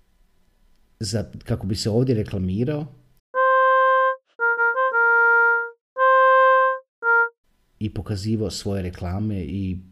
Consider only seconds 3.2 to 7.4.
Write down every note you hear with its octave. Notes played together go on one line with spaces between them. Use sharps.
C5
A#4
A#4
C5
A#4
C5
A#4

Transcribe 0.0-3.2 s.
za, kako bi se ovdje reklamirao